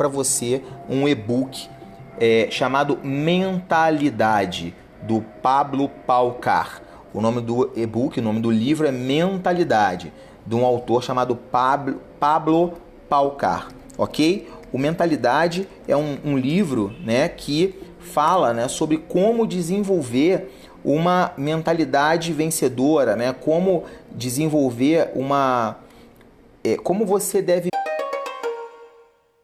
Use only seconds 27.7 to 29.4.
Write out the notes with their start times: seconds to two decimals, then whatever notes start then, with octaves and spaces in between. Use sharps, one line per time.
27.73 G5
27.86 D#5
27.99 C#5
28.13 C#5
28.26 C5
28.43 A#4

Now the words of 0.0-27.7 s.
para você um e-book é, chamado Mentalidade, do Pablo Palcar. O nome do e-book, o nome do livro é Mentalidade, de um autor chamado Pablo, Pablo Palcar, ok? O Mentalidade é um, um livro né, que fala né, sobre como desenvolver uma mentalidade vencedora, né, como desenvolver uma é, como você deve